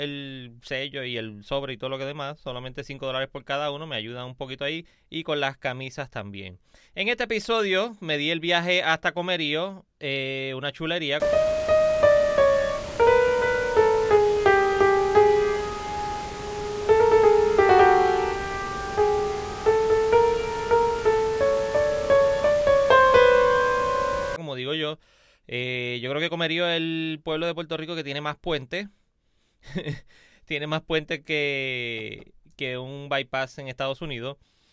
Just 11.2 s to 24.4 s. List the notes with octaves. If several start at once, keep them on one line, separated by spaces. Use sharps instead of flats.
D5
D#5
D#5
D5
C#5
A#4
B4
B4
A4
G#4
G4
G4
G#4
A4
A#4
A4
G#4
G4
F#4
G4
G#4
A4
A4
A#4
A#4
A4
C#5
D5
C#5
D5
C#5
C5
B4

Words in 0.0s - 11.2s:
el, sello y el sobre y todo lo que demás. Solamente 5 dólares por cada uno. Me ayudan un poquito ahí. Y con las camisas también. En este episodio me di el viaje hasta Comerío. Eh, una chulería,